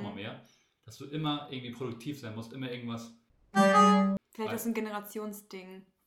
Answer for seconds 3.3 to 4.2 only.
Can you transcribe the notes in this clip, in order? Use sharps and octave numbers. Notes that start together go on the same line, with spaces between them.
G3 G4
G#4